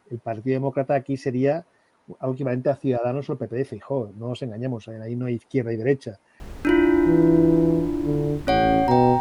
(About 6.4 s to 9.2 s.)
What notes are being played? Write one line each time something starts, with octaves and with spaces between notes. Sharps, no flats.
D4 E4 F4
E3
D3
A1 C#4 C#5 F#5
B2 G5 A#5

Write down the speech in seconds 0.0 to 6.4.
El Partido Demócrata aquí sería equivalente a Ciudadanos o el PPD Fijó. No nos engañemos, ahí no hay izquierda y derecha.